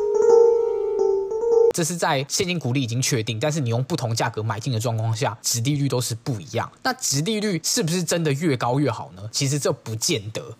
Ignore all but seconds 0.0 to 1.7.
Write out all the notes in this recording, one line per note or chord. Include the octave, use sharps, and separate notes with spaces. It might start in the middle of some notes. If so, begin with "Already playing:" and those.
Already playing: G#4 A#4
A4
A#4
G4 A4
G4 A4
A4
A#4
G4 A4